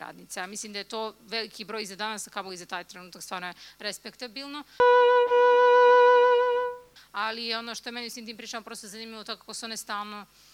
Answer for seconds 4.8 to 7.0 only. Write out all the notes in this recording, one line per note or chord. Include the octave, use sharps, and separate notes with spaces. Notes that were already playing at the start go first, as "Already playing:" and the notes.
Already playing: B4
B4